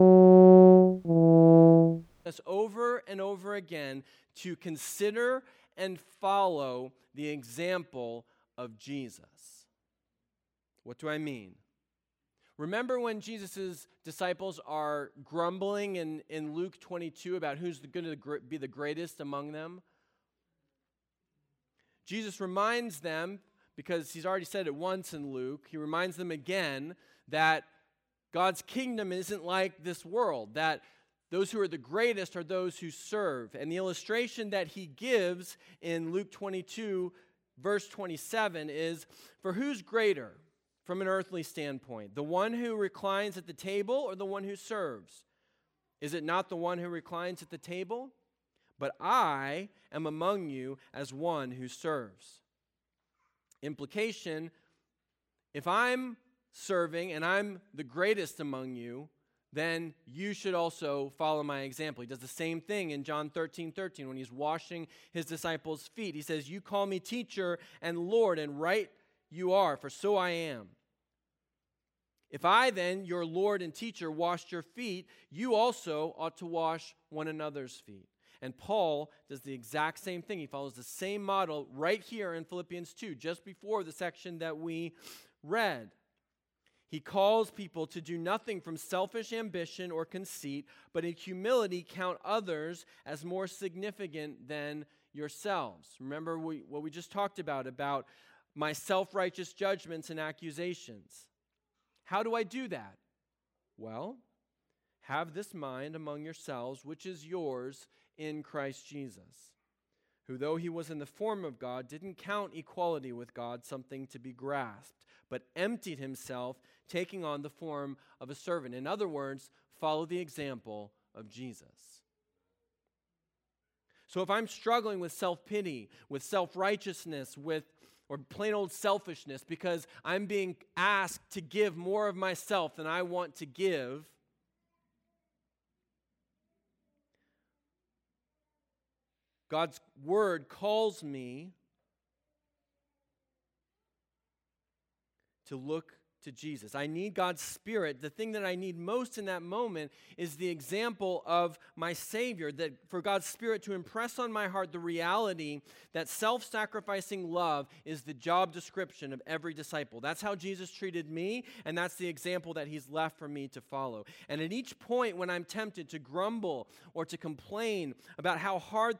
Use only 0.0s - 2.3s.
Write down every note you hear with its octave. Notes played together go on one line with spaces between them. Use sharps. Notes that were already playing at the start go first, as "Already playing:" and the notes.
Already playing: F#3
E3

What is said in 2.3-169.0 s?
us over and over again to consider and follow the example of Jesus. What do I mean? Remember when Jesus' disciples are grumbling in, in Luke 22 about who's going to be the greatest among them? Jesus reminds them because he's already said it once in Luke. He reminds them again that God's kingdom isn't like this world, that those who are the greatest are those who serve. And the illustration that he gives in Luke 22, verse 27, is For who's greater from an earthly standpoint, the one who reclines at the table or the one who serves? Is it not the one who reclines at the table? But I am among you as one who serves. Implication if I'm serving and I'm the greatest among you, then you should also follow my example. He does the same thing in John 13 13 when he's washing his disciples' feet. He says, You call me teacher and Lord, and right you are, for so I am. If I then, your Lord and teacher, washed your feet, you also ought to wash one another's feet. And Paul does the exact same thing. He follows the same model right here in Philippians 2, just before the section that we read. He calls people to do nothing from selfish ambition or conceit, but in humility count others as more significant than yourselves. Remember what we just talked about, about my self righteous judgments and accusations. How do I do that? Well, have this mind among yourselves, which is yours in Christ Jesus, who, though he was in the form of God, didn't count equality with God something to be grasped, but emptied himself, taking on the form of a servant. In other words, follow the example of Jesus. So if I'm struggling with self pity, with self righteousness, with or plain old selfishness because I'm being asked to give more of myself than I want to give, God's word calls me to look to Jesus. I need God's Spirit. The thing that I need most in that moment is the example of my Savior, that for God's Spirit to impress on my heart the reality that self sacrificing love is the job description of every disciple. That's how Jesus treated me, and that's the example that He's left for me to follow. And at each point when I'm tempted to grumble or to complain about how hard